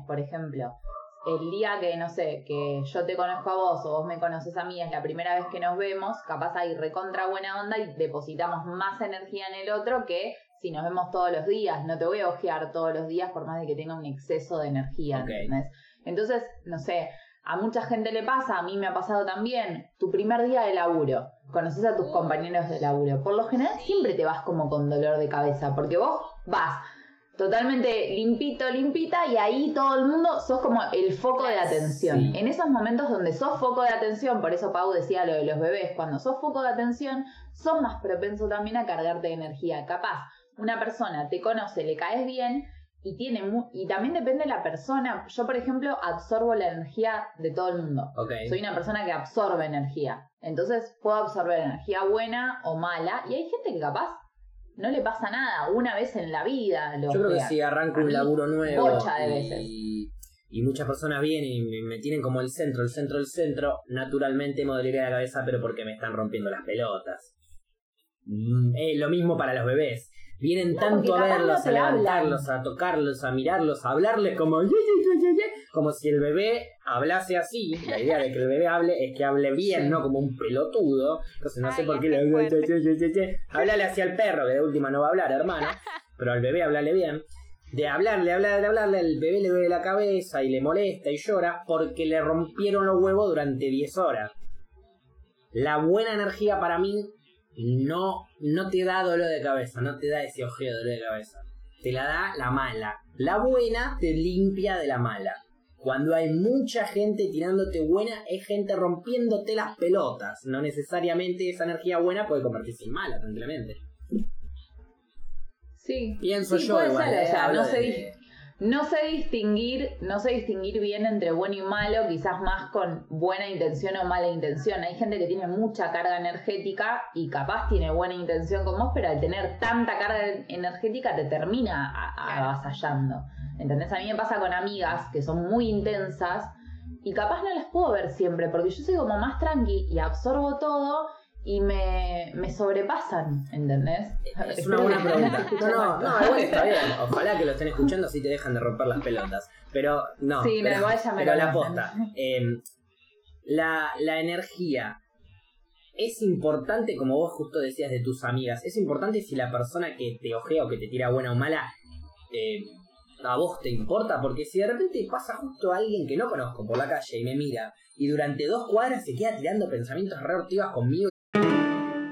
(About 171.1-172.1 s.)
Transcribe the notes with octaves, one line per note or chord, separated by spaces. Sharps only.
G#3
E3
D4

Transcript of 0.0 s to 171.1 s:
Por ejemplo, el día que, no sé, que yo te conozco a vos o vos me conoces a mí, es la primera vez que nos vemos, capaz hay recontra buena onda y depositamos más energía en el otro que si nos vemos todos los días. No te voy a ojear todos los días por más de que tenga un exceso de energía. Entonces, no sé, a mucha gente le pasa, a mí me ha pasado también, tu primer día de laburo, conoces a tus Uh. compañeros de laburo, por lo general siempre te vas como con dolor de cabeza, porque vos vas totalmente limpito, limpita, y ahí todo el mundo sos como el foco de atención. Sí. En esos momentos donde sos foco de atención, por eso Pau decía lo de los bebés, cuando sos foco de atención, sos más propenso también a cargarte de energía. Capaz, una persona te conoce, le caes bien, y tiene mu- y también depende de la persona. Yo, por ejemplo, absorbo la energía de todo el mundo. Soy una persona que absorbe energía. Entonces puedo absorber energía buena o mala. Y hay gente que capaz no le pasa nada una vez en la vida. Lo Yo creo que si arranco un laburo nuevo de veces. y muchas personas vienen y me, me tienen como el centro, el centro, el centro, naturalmente me dolería la cabeza, pero porque me están rompiendo las pelotas. Mm, Es lo mismo para los bebés. Vienen No, tanto a verlos, no a levantarlos, a tocarlos, a mirarlos, a hablarles como como si el bebé hablase así. La idea de que el bebé hable es que hable bien, no como un pelotudo. Entonces no sé por qué le fuerte. ye, ye, ye, ye". Háblale hacia el perro, que de última no va a hablar, hermano. Pero al bebé hablarle bien. De hablarle, hablarle, hablarle, el bebé le duele la cabeza y le molesta y llora porque le rompieron los huevos durante 10 horas. La buena energía para mí no, no te da dolor de cabeza, no te da ese ojeo de dolor de cabeza. Te la da la mala. La buena te limpia de la mala. Cuando hay mucha gente tirándote buena, es gente rompiéndote las pelotas. No necesariamente esa energía buena puede convertirse en mala, tranquilamente. Sí. Pienso Sí, yo igual, ser, eh, o sea, hablo no se de- dice- No sé distinguir, no sé distinguir bien entre bueno y malo, quizás más con buena intención o mala intención. Hay gente que tiene mucha carga energética y capaz tiene buena intención con vos, pero al tener tanta carga energética te termina avasallando. ¿Entendés? A mí me pasa con amigas que son muy intensas y capaz no las puedo ver siempre, porque yo soy como más tranqui y absorbo todo y me, me sobrepasan, ¿entendés? Es una buena pregunta. No, no, no, igual está bien. Ojalá que lo estén escuchando así te dejan de romper las pelotas. Pero no, sí, pero, igual ya me pero la posta. Eh, la, la energía es importante, como vos justo decías de tus amigas, es importante si la persona que te ojea o que te tira buena o mala eh, a vos te importa, porque si de repente pasa justo alguien que no conozco por la calle y me mira y durante dos cuadras se queda tirando pensamientos reortivas conmigo